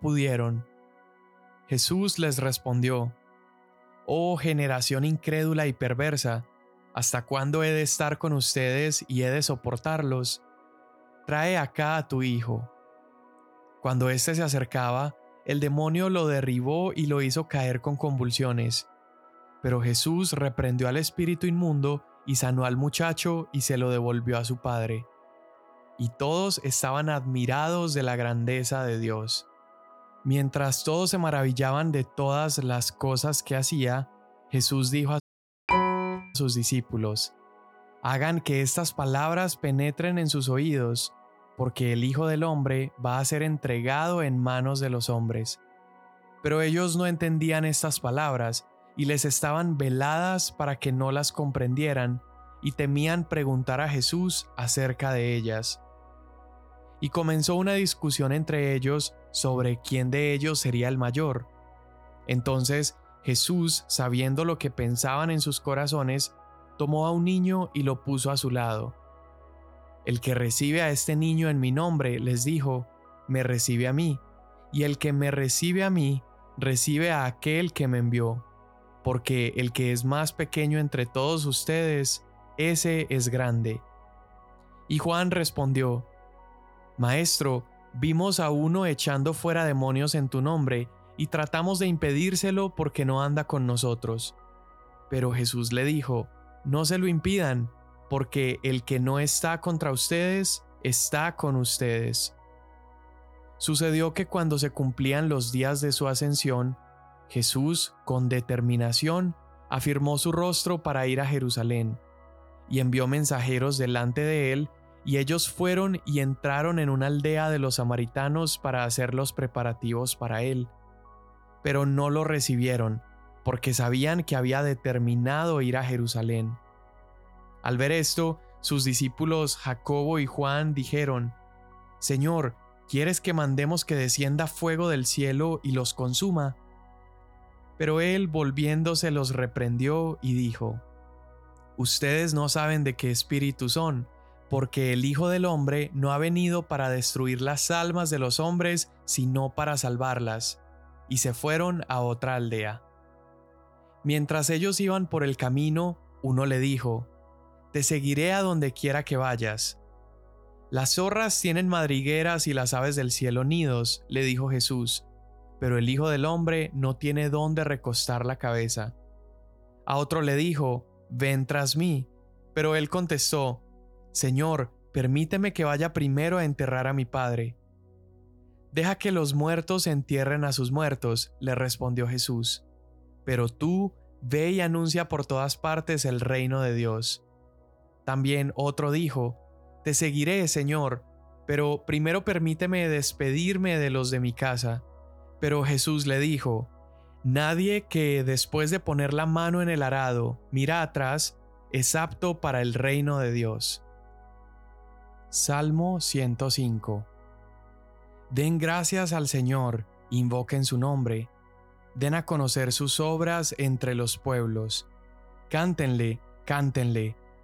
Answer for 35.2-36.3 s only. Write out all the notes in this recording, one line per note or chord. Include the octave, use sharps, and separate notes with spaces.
F#3 B5 D7